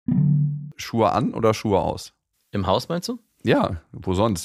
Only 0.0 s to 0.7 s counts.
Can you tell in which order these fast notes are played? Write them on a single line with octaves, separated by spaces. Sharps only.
B3 D#3 F#3 D3